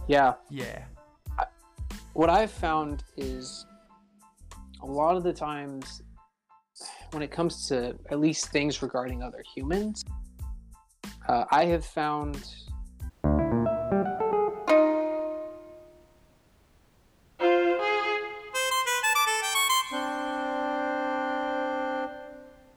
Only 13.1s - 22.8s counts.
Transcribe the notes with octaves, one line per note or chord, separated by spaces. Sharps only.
D2
E4
A#2
E5
G3
F#5
A4
G#4
D#4 F4
F4 C5
G#4
C5
C6
B4
A5
D6
A4
G5
C#6
C6
C4 D4 C5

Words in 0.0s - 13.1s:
Yeah. yeah what I've found is a lot of the times when it comes to at least things regarding other humans, uh, I have found,